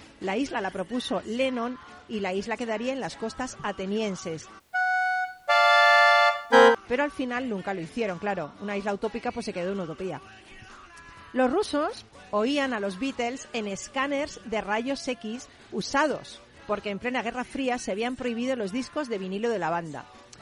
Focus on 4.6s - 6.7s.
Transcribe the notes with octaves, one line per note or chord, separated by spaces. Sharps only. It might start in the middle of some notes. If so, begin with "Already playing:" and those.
F#5
D5 F5 A5
A#3 C4 A#4 G#5 B5 G6